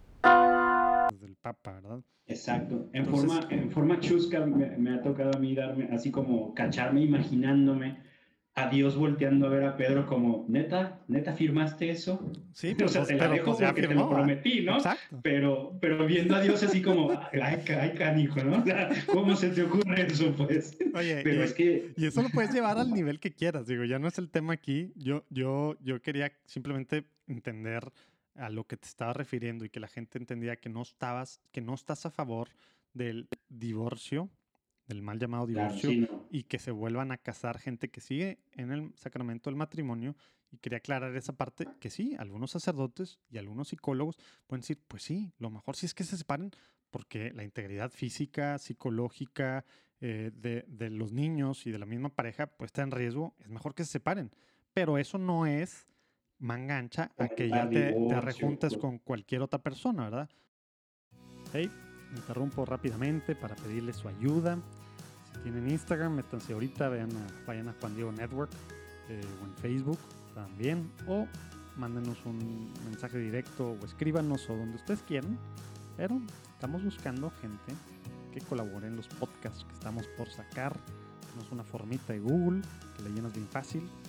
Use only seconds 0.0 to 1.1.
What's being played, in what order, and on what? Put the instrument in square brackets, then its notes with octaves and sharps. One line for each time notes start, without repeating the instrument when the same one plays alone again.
[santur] B3 F4 F#5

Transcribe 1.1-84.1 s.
Desde el Papa, ¿verdad? Exacto. En, forma, en forma chusca me, ha tocado a mí darme, así como cacharme imaginándome a Dios volteando a ver a Pedro como, neta, neta, ¿firmaste eso? Sí, pero, o sea, te la dejo pues, porque te lo prometí, ¿no? Exacto. Pero, pero viendo a Dios así como, ay, ay, canijo, ¿no? O sea, ¿cómo se te ocurre eso, pues? Oye, pero y, es que... Y eso lo puedes llevar al nivel que quieras, digo, ya no es el tema aquí. Yo, yo, yo quería simplemente entender a lo que te estaba refiriendo y que la gente entendía que no estabas, que no estás a favor del divorcio, del mal llamado divorcio, y que se vuelvan a casar gente que sigue en el sacramento del matrimonio. Y quería aclarar esa parte que sí, algunos sacerdotes y algunos psicólogos pueden decir, pues sí, lo mejor sí es que se separen porque la integridad física, psicológica eh, de, de, los niños y de la misma pareja pues está en riesgo, es mejor que se separen. Pero eso no es manga ancha a que ya te, te rejuntes con cualquier otra persona, ¿verdad? Hey, interrumpo rápidamente para pedirles su ayuda. Si tienen Instagram, métanse ahorita, vayan a, vayan a Juan Diego Network eh, o en Facebook también. O mándenos un mensaje directo o escríbanos o donde ustedes quieran. Pero estamos buscando gente que colabore en los podcasts que estamos por sacar. Tenemos una formita de Google que le llenas bien fácil.